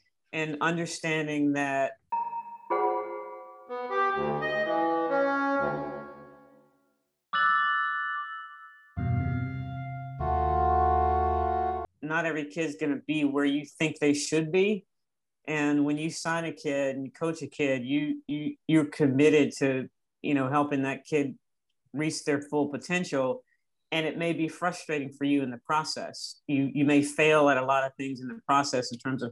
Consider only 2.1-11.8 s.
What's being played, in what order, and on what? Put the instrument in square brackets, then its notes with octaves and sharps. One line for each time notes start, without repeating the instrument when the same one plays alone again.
[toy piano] A#5
F4 G#4 C5 F#5
[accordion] B3
G4
D2
D#5
E3
C#4
D2
[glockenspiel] D6 E6 F#6 A6 F#7
[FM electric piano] E2 G2 B2 [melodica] F5
[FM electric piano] C3
[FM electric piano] D#2 [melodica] A3 F4 F#4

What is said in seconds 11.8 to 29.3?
not every kid's going to be where you think they should be and when you sign a kid and you coach a kid you you you're committed to you know helping that kid reach their full potential and it may be frustrating for you in the process. You you may fail at a lot of things in the process in terms of